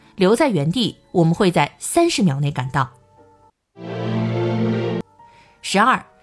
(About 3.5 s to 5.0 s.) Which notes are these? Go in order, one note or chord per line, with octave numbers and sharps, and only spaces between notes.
A#2 F3 A3 E4 G4
F4 A4
G4 A#4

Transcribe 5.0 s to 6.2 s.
十二，